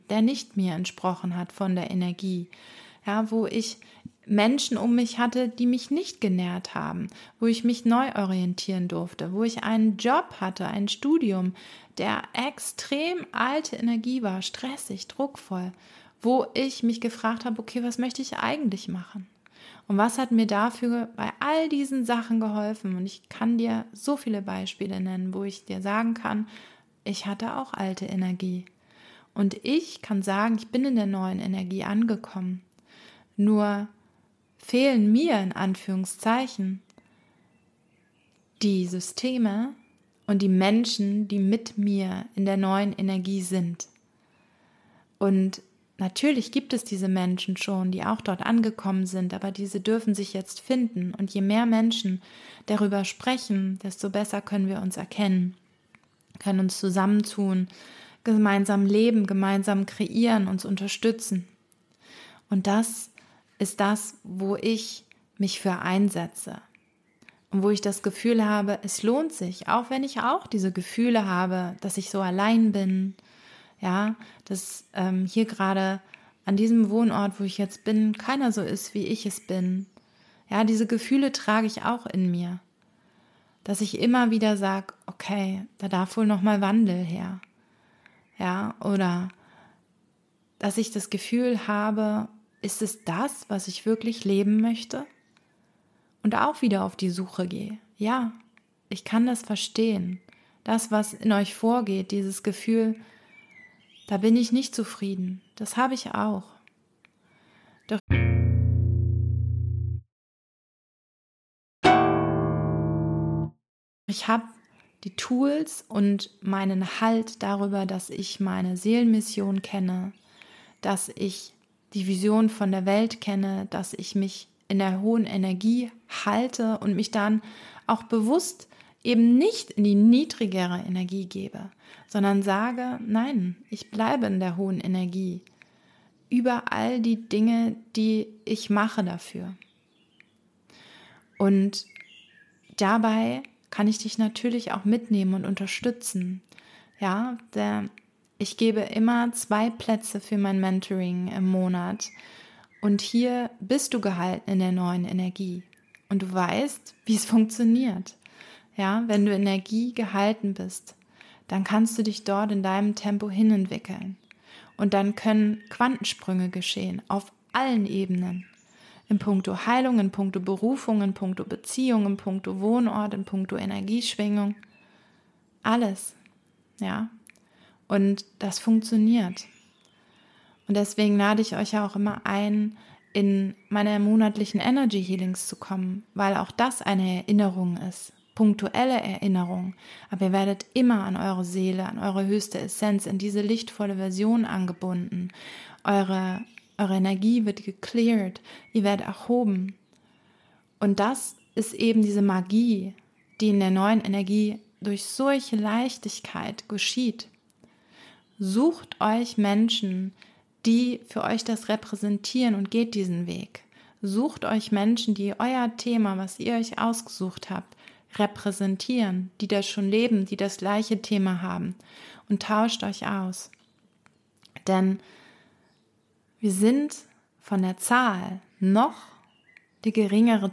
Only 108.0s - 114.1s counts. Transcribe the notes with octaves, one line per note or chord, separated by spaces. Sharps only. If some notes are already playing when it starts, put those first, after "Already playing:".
F2 A#2
D#2 A2 E4 G4 F#5 B5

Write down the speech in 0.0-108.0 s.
der nicht mir entsprochen hat von der Energie. Ja, wo ich Menschen um mich hatte, die mich nicht genährt haben, wo ich mich neu orientieren durfte, wo ich einen Job hatte, ein Studium, der extrem alte Energie war, stressig, druckvoll, wo ich mich gefragt habe, okay, was möchte ich eigentlich machen? Und was hat mir dafür bei all diesen Sachen geholfen? Und ich kann dir so viele Beispiele nennen, wo ich dir sagen kann, ich hatte auch alte Energie. Und ich kann sagen, ich bin in der neuen Energie angekommen. Nur fehlen mir in Anführungszeichen die Systeme und die Menschen, die mit mir in der neuen Energie sind. Und natürlich gibt es diese Menschen schon, die auch dort angekommen sind, aber diese dürfen sich jetzt finden. Und je mehr Menschen darüber sprechen, desto besser können wir uns erkennen, können uns zusammentun, gemeinsam leben, gemeinsam kreieren, uns unterstützen. Und das ist das, wo ich mich für einsetze. Und wo ich das Gefühl habe, es lohnt sich, auch wenn ich auch diese Gefühle habe, dass ich so allein bin, ja, dass ähm, hier gerade an diesem Wohnort, wo ich jetzt bin, keiner so ist, wie ich es bin. Ja, diese Gefühle trage ich auch in mir. Dass ich immer wieder sage, okay, da darf wohl nochmal Wandel her. Ja, oder dass ich das Gefühl habe, ist es das, was ich wirklich leben möchte? Und auch wieder auf die Suche gehe. Ja, ich kann das verstehen. Das, was in euch vorgeht, dieses Gefühl, da bin ich nicht zufrieden. Das habe ich auch. Doch